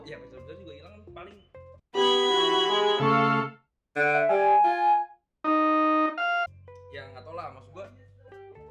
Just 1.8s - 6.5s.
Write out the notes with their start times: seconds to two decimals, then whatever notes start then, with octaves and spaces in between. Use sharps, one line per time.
1.95 B3 G4 B5 G#6
2.31 E3 E4 F#4
2.70 G#3 G#4
3.00 C#3 A3 A4 F5 C#6
3.96 D3 F#5
4.14 E5
4.29 G3 G#5
4.64 F4
5.44 D#4
6.18 F5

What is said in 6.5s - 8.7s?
ya enggak tau lah maksud gua.